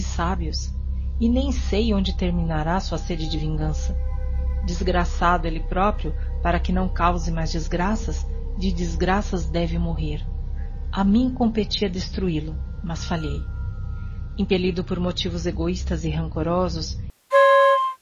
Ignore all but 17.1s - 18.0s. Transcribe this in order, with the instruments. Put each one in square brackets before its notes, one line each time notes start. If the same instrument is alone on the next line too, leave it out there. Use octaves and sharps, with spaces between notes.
[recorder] C#5 [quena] C6